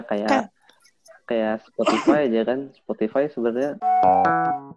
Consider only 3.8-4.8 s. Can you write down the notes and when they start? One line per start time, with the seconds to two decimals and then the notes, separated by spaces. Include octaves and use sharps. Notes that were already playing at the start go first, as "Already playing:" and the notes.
3.82 A3 F#5
4.03 F#2
4.13 G5
4.24 E3 F#5
4.45 C#3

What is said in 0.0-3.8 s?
kayak Kan- kayak Spotify aja kan. Spotify sebenarnya